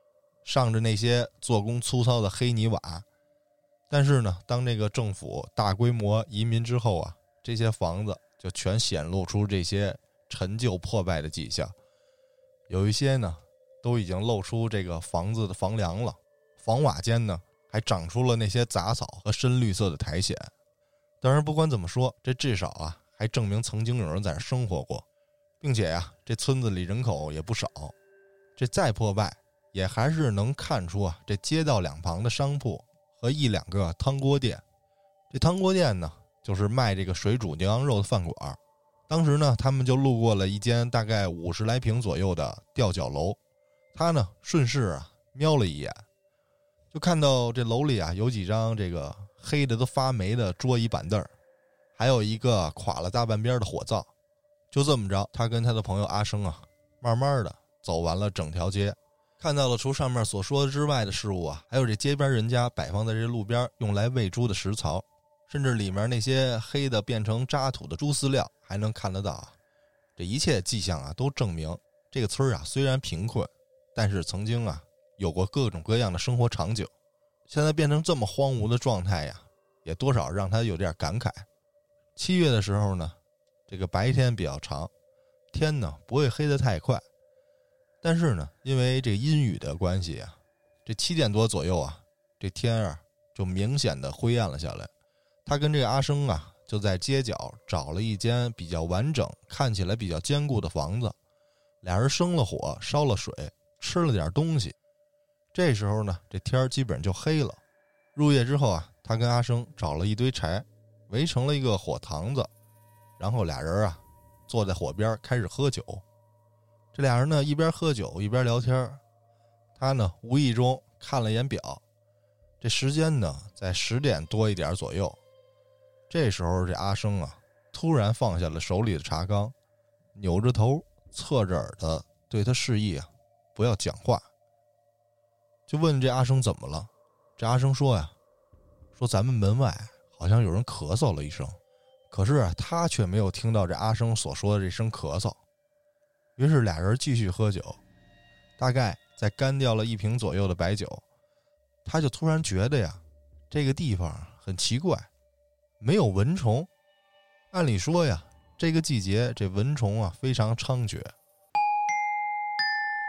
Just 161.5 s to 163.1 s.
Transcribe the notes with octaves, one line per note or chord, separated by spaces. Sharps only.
G#5
C7
A6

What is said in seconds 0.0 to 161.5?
上着那些做工粗糙的黑泥瓦。但是呢，当这个政府大规模移民之后啊，这些房子就全显露出这些陈旧破败的迹象。有一些呢，都已经露出这个房子的房梁了，房瓦间呢还长出了那些杂草和深绿色的苔藓。当然，不管怎么说，这至少啊，还证明曾经有人在这生活过。并且呀，这村子里人口也不少，这再破败也还是能看出啊，这街道两旁的商铺和一两个汤锅店。这汤锅店呢，就是卖这个水煮牛羊肉的饭馆。当时呢，他们就路过了一间大概五十来平左右的吊脚楼，他呢顺势啊瞄了一眼，就看到这楼里啊有几张这个黑的都发霉的桌椅板凳还有一个垮了大半边的火灶。就这么着，他跟他的朋友阿生啊，慢慢的走完了整条街，看到了除上面所说之外的事物啊，还有这街边人家摆放在这路边用来喂猪的食槽，甚至里面那些黑的变成渣土的猪饲料还能看得到啊。这一切迹象啊，都证明这个村啊虽然贫困，但是曾经啊有过各种各样的生活场景。现在变成这么荒芜的状态呀，也多少让他有点感慨。七月的时候呢。这个白天比较长，天呢不会黑得太快，但是呢，因为这阴雨的关系啊，这七点多左右啊，这天啊就明显的灰暗了下来。他跟这个阿生啊，就在街角找了一间比较完整、看起来比较坚固的房子，俩人生了火，烧了水，吃了点东西。这时候呢，这天儿基本就黑了。入夜之后啊，他跟阿生找了一堆柴，围成了一个火塘子。然后俩人啊，坐在火边开始喝酒。这俩人呢，一边喝酒一边聊天。他呢，无意中看了一眼表，这时间呢，在十点多一点左右。这时候，这阿生啊，突然放下了手里的茶缸，扭着头，侧着耳朵对他示意啊，不要讲话。就问这阿生怎么了？这阿生说呀，说咱们门外好像有人咳嗽了一声。可是，他却没有听到这阿生所说的这声咳嗽。于是俩人继续喝酒，大概在干掉了一瓶左右的白酒，他就突然觉得呀，这个地方很奇怪，没有蚊虫。按理说呀，这个季节这蚊虫啊非常猖獗，